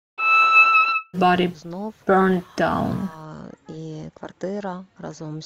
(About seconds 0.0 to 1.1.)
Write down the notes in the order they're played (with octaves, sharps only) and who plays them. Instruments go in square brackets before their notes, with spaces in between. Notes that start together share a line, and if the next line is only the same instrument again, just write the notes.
[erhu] E6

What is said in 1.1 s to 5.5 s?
body burned down.